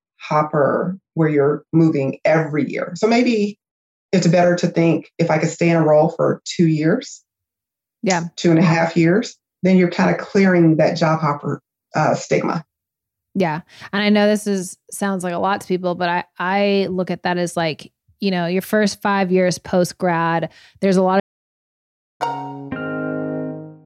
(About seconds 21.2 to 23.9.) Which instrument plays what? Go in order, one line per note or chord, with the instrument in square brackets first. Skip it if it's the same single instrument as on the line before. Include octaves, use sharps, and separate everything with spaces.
[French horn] C#3 [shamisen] A#4 F#5 A#5
[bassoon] G#2 [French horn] D#3 [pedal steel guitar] C4 F6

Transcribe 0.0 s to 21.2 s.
hopper where you're moving every year. So maybe it's better to think if I could stay in a role for two years, Yeah. two and a half years, then you're kind of clearing that job hopper uh, stigma. Yeah. And I know this is sounds like a lot to people, but I I look at that as like, you know, your first 5 years post grad, there's a lot